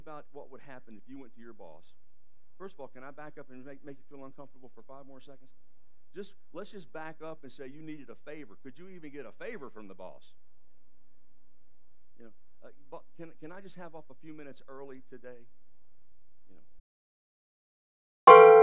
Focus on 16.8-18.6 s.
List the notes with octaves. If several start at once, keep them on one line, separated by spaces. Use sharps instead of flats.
A4 B4 F5 G5 C6 C#6